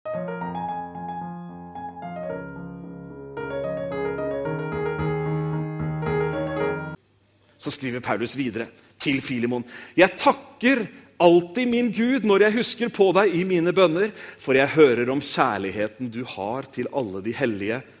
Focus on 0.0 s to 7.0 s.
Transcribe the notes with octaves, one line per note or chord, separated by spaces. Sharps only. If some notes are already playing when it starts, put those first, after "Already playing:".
D#5
F3 C#5
A#4
F2 A#5
G#5
F2 G#5
F3 G#5
G#5
F3
F2
F2 G#5
G#5
F3 F5
D#5
C#5
C#2 A#4
F3
C#2
C#3
C#2 A#4
C#5
F3 D#5
C#5
C#2 G#4
A#4
C#3 D#5
C#5
D#3 A#4
A#4
D#2 G#4
A#4
D#2 G#4
D#3
D#3
D#2
A#4
D#2 G#4
A#4
D#3 C#5
C#5
G#4
F2 A#4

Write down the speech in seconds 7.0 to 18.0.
Så skriver Paulus videre til Filemon. Jeg takker alltid min Gud når jeg husker på deg i mine bønner, for jeg hører om kjærligheten du har til alle de hellige,